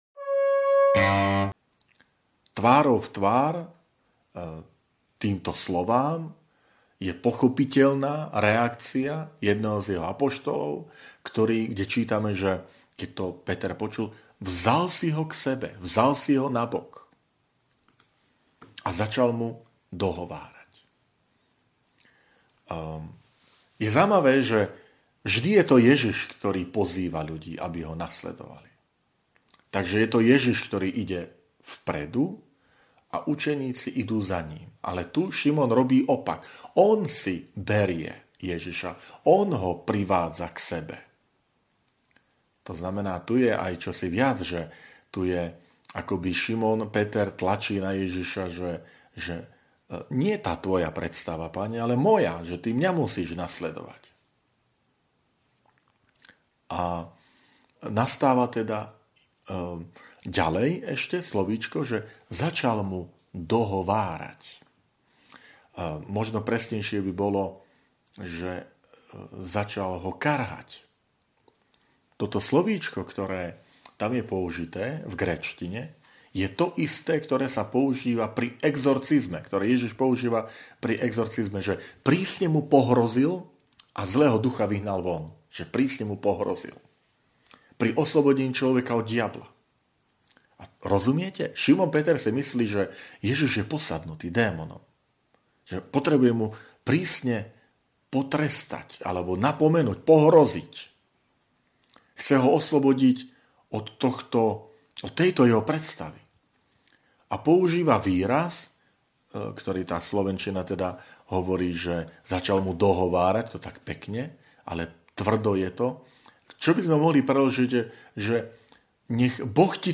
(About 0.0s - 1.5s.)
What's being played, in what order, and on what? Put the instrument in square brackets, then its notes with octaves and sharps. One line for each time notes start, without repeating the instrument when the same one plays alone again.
[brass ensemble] C#5
[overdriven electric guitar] G2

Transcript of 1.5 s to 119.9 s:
Tvárov v tvár týmto slovám je pochopiteľná reakcia jedného z jeho apoštolov, ktorý, kde čítame, že keď to Peter počul, vzal si ho k sebe, vzal si ho na bok a začal mu dohovárať. Um, je zaujímavé, že vždy je to Ježiš, ktorý pozýva ľudí, aby ho nasledovali. Takže je to Ježiš, ktorý ide vpredu a učeníci idú za ním. Ale tu Šimon robí opak. On si berie Ježiša. On ho privádza k sebe. To znamená, tu je aj čosi viac, že tu je akoby Šimon Peter tlačí na Ježiša, že, že e, nie tá tvoja predstava, pane, ale moja, že ty mňa musíš nasledovať. A nastáva teda um, ďalej ešte slovíčko, že začal mu dohovárať. Možno presnejšie by bolo, že e, začal ho karhať. Toto slovíčko, ktoré tam je použité v grečtine, je to isté, ktoré sa používa pri exorcizme, ktoré Ježiš používa pri exorcizme, že prísne mu pohrozil a zlého ducha vyhnal von. Že prísne mu pohrozil. Pri oslobodení človeka od diabla. A rozumiete? Šimon Peter si myslí, že Ježiš je posadnutý démonom. Že potrebuje mu prísne potrestať, alebo napomenúť, pohroziť. Chce ho oslobodiť od, tohto, od tejto jeho predstavy. A používa výraz, e, ktorý tá Slovenčina teda hovorí, že začal mu dohovárať, to tak pekne, ale tvrdo je to. Čo by sme mohli preložiť, že nech Boh, ti